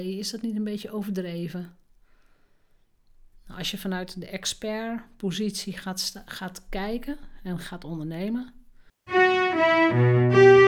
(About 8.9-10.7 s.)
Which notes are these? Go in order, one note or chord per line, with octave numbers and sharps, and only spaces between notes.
F#4
E4
B2
G4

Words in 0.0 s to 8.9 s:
Is dat niet een beetje overdreven? Nou, als je vanuit de expertpositie gaat, gaat kijken en gaat ondernemen,